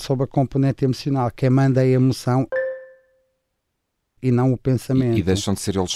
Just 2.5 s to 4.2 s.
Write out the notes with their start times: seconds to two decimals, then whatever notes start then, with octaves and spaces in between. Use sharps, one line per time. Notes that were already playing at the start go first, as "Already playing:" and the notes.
2.52 C5 A6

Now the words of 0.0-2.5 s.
sobre a componente emocional. Quem manda é a emoção